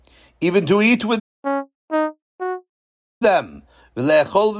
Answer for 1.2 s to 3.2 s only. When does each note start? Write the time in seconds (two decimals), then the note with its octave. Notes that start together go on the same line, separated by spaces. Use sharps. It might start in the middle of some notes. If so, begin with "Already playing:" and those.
1.45 C#4
1.92 D#4
2.40 F#4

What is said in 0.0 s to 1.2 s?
even to eat with